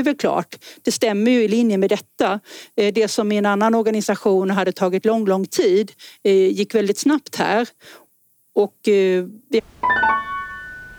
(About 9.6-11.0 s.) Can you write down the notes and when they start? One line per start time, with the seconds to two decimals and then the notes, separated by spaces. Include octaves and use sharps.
9.83 B5
9.90 A6
9.96 F#6
10.03 A5
10.09 C#6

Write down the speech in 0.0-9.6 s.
är väl klart, det stämmer ju i linje med detta. Det som i en annan organisation hade tagit lång, lång tid gick väldigt snabbt här och eh, vi